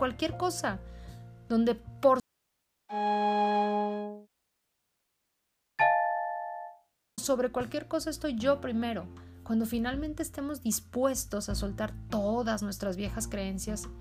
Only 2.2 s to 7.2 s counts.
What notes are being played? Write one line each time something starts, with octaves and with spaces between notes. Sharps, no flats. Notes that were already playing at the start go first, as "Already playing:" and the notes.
G#3 G#5
D#5 F5 G#5 A5 A6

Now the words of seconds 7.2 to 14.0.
sobre cualquier cosa estoy yo primero. Cuando finalmente estemos dispuestos a soltar todas nuestras viejas creencias